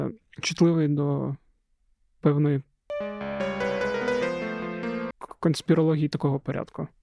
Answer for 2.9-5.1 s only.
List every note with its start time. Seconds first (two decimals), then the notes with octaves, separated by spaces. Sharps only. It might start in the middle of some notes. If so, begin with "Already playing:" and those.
Already playing: D5
3.00 G#3
3.21 C#2
3.40 G3 C#5
3.60 C2 B4
3.81 G#3 B4
3.94 A#4
4.01 B3
4.08 B4
4.21 F3 C5
4.42 A3
4.62 F3
4.83 A#3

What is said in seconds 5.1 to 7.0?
конспірології такого порядку.